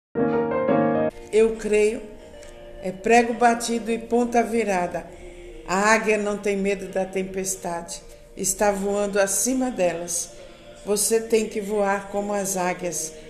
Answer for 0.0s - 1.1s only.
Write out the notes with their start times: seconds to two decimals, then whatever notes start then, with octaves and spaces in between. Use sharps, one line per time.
0.15 D#3 A#3 C#4 A#4
0.33 A#4
0.51 C5
0.68 D#3 A#3 C#4 C#5
0.95 D#5